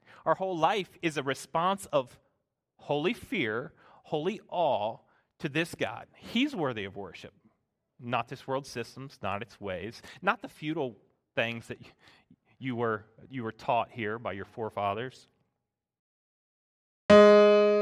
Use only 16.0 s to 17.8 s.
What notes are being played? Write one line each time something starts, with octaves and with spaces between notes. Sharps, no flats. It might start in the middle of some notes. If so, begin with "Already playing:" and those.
G#3